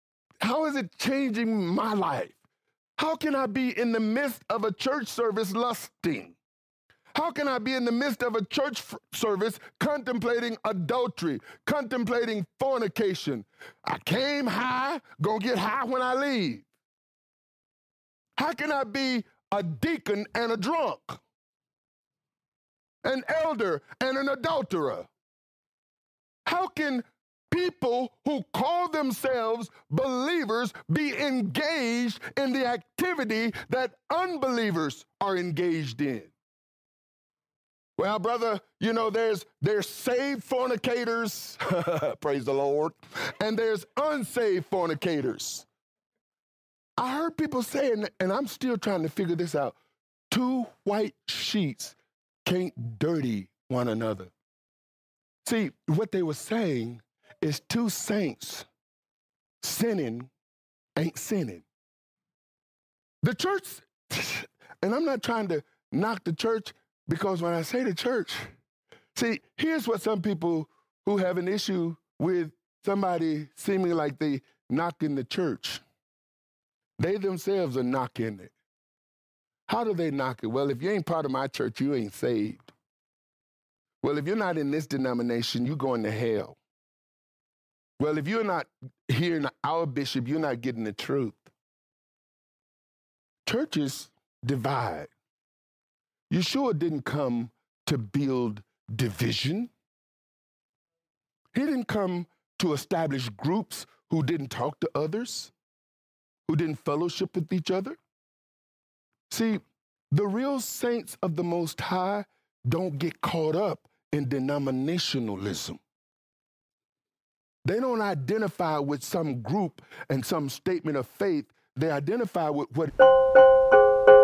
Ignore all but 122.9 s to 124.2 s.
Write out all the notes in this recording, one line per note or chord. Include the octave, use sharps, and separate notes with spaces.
C5 G5 C6
C5 G5 C6
G#4 C5 G5 C6
G#4 C5 G5 C6